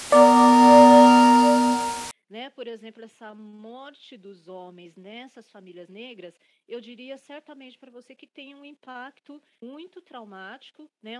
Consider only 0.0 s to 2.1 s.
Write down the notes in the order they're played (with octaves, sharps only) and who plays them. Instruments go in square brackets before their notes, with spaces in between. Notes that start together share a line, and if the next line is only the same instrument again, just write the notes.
[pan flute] B3 [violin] A#4 [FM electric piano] D5